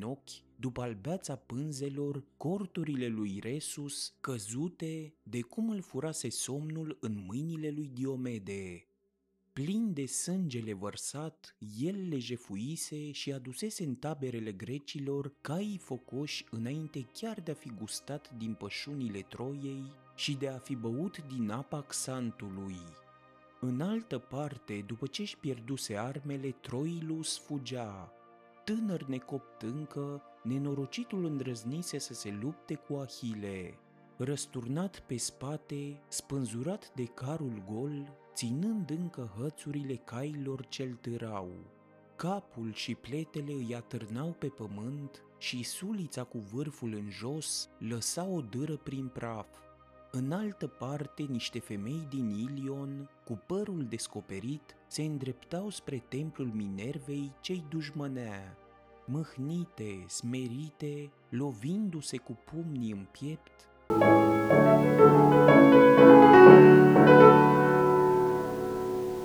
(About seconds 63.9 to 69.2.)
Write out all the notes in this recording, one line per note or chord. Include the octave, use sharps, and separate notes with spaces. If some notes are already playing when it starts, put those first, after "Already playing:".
Already playing: A2 E3 G#3 G#4 A4
A2 E3 G#3 C#5
D3 F#3 A3 C#5
E5
B4
D3 F#3 A3 A4
G#4
B4
C#3 E3 A3 C#5
B4
C#3 E3 A3 B4
G#4
G#4
F#4
D3 F#3 A3
D3 F#3 A3
B4
A4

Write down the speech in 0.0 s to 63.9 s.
ochi, după albeața pânzelor, corturile lui Resus, căzute de cum îl furase somnul în mâinile lui Diomede, Plin de sângele vărsat, el le jefuise și adusese în taberele grecilor caii focoși înainte chiar de a fi gustat din pășunile Troiei și de a fi băut din apa Xantului. În altă parte, după ce își pierduse armele, Troilus fugea. Tânăr necopt încă, nenorocitul îndrăznise să se lupte cu Ahile. Răsturnat pe spate, spânzurat de carul gol, ținând încă hățurile cailor ce-l târau. Capul și pletele îi atârnau pe pământ și sulița cu vârful în jos lăsa o dâră prin praf. În altă parte, niște femei din Ilion, cu părul descoperit, se îndreptau spre templul Minervei cei dușmănea. Mâhnite, smerite, lovindu-se cu pumnii în piept,